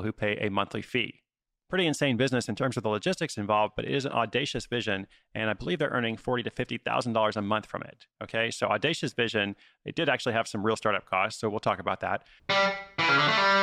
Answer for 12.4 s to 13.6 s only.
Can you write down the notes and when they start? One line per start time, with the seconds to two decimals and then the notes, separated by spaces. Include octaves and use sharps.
12.50 G3
12.99 E3
13.08 C#3
13.18 D3
13.28 A3
13.37 G3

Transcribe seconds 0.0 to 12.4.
who pay a monthly fee. Pretty insane business in terms of the logistics involved, but it is an audacious vision, and I believe they're earning forty to fifty thousand dollars a month from it. Okay, so audacious vision. It did actually have some real startup costs, so we'll talk about that.